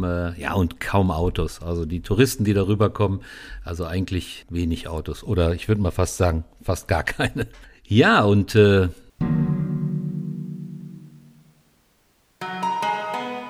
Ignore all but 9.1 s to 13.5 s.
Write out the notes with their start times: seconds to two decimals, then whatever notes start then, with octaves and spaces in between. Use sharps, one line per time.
9.21 D3 D#3 F#3 A#3
12.41 F#3
12.63 A#5
12.82 G#3
13.14 B3